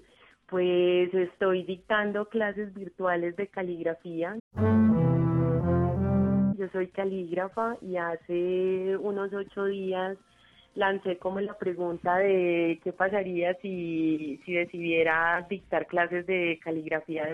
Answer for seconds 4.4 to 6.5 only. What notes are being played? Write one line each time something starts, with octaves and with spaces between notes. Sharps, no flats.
G2 A3
E2 C3 E3
E2 C3
F2 C3 F3
F2 C3 G3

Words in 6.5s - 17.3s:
Yo soy calígrafa y hace unos ocho días lancé como la pregunta de qué pasaría si, si decidiera dictar clases de caligrafía de